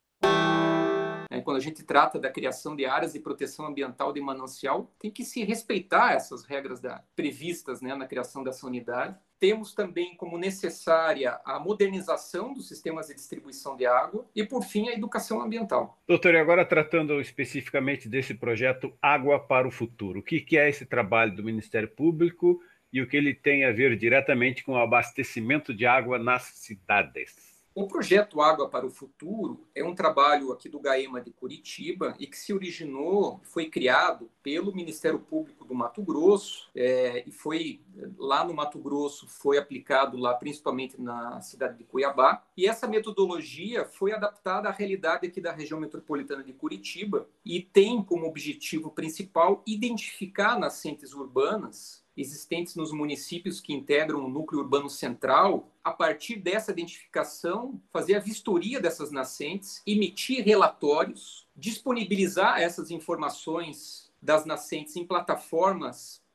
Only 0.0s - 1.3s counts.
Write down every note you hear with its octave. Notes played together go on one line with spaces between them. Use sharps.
E3 G3 A3 G4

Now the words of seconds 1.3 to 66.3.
Né? Quando a gente trata da criação de áreas de proteção ambiental de manancial, tem que se respeitar essas regras da, previstas né, na criação dessa unidade. Temos também como necessária a modernização dos sistemas de distribuição de água e, por fim, a educação ambiental. Doutor, e agora tratando especificamente desse projeto Água para o Futuro, o que é esse trabalho do Ministério Público e o que ele tem a ver diretamente com o abastecimento de água nas cidades. O projeto Água para o Futuro é um trabalho aqui do Gaema de Curitiba e que se originou, foi criado pelo Ministério Público do Mato Grosso é, e foi lá no Mato Grosso foi aplicado lá principalmente na cidade de Cuiabá e essa metodologia foi adaptada à realidade aqui da região metropolitana de Curitiba e tem como objetivo principal identificar nascentes urbanas existentes nos municípios que integram o núcleo urbano central, a partir dessa identificação, fazer a vistoria dessas nascentes, emitir relatórios, disponibilizar essas informações das nascentes em plataformas